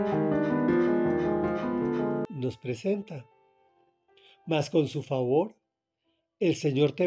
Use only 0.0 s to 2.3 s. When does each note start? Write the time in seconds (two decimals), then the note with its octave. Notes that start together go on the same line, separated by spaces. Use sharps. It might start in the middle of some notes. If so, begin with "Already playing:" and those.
Already playing: G3 G#3
0.12 D#3
0.31 D4
0.50 B3
0.68 F3 D4
0.87 G#3
1.05 D#2
1.25 G#3
1.43 F3 F4
1.63 B3
1.81 D3
1.99 G#3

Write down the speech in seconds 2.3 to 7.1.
nos presenta. Mas con su favor, el Señor te